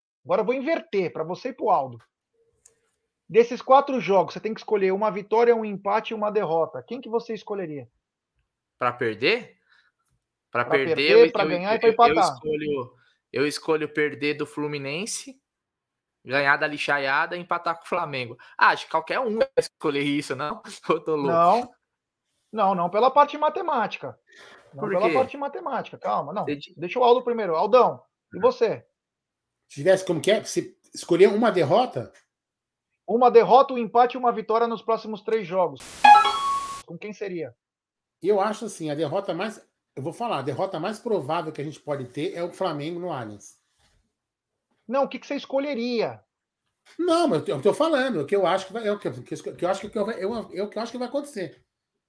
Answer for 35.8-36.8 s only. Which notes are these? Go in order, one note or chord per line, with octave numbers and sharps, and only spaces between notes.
G#5
E6
C#6